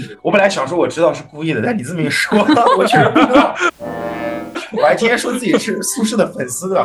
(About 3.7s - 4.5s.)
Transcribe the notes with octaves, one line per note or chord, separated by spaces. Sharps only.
G#1 E2 A#2 D5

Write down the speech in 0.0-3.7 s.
我本来想说我知道是故意的，但你这么一说，我确实不知道。